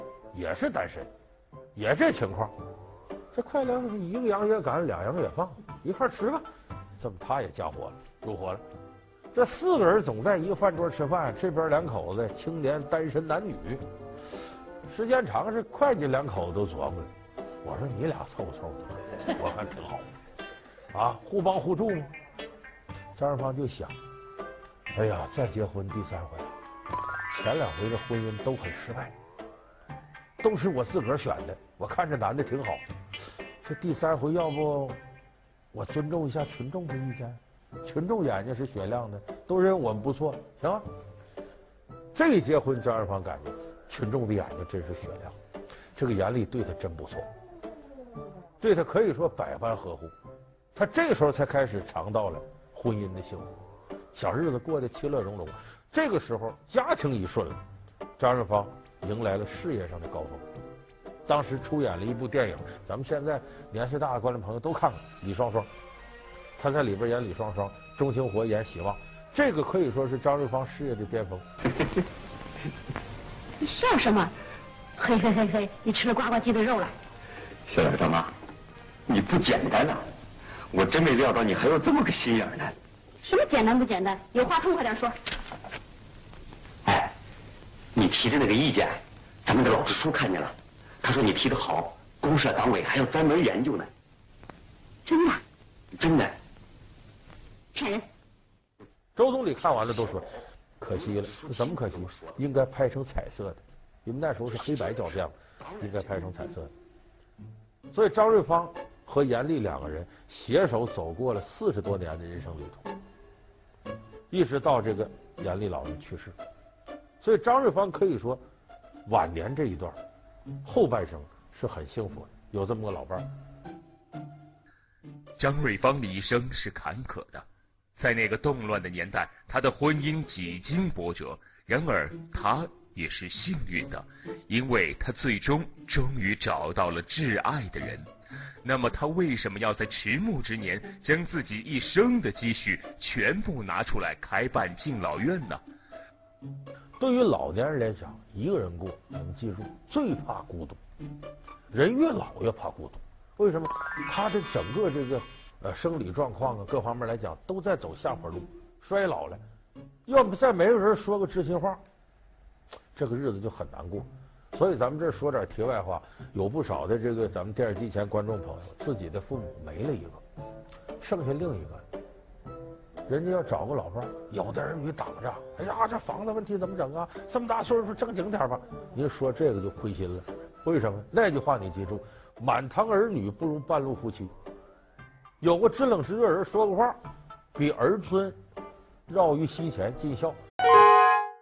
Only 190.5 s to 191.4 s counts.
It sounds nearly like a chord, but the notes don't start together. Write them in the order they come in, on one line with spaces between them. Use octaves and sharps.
F#5 A#4 C6 G#4 G#5